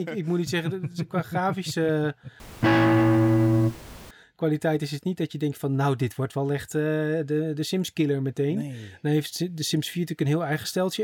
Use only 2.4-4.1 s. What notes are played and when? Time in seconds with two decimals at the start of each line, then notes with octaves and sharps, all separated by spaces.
2.63 A#2 E4 C#5 G#5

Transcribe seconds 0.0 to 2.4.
ik, ik moet niet zeggen, dat, qua grafische